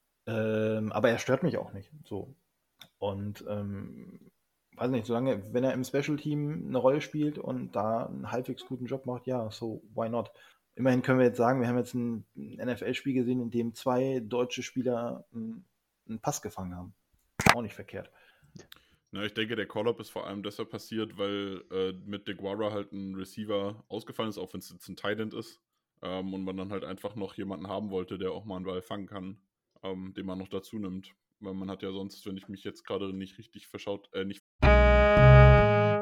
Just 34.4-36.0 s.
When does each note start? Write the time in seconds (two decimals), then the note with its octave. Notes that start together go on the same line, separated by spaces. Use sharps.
34.63 B1 D3 G#3
35.17 C2
35.57 A2 E3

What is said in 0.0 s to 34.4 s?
Ähm, aber er stört mich auch nicht. So. Und ähm, weiß nicht, solange, wenn er im Special Team eine Rolle spielt und da einen halbwegs guten Job macht, ja, so why not? Immerhin können wir jetzt sagen, wir haben jetzt ein NFL-Spiel gesehen, in dem zwei deutsche Spieler einen, Pass gefangen haben. Auch nicht verkehrt. Na, ich denke, der Call-Up ist vor allem deshalb passiert, weil äh, mit DeGuara halt ein Receiver ausgefallen ist, auch wenn es jetzt ein Tight ist. Ähm, und man dann halt einfach noch jemanden haben wollte, der auch mal einen Ball fangen kann, ähm, den man noch dazu nimmt. Weil man hat ja sonst, wenn ich mich jetzt gerade nicht richtig verschaut, äh, nicht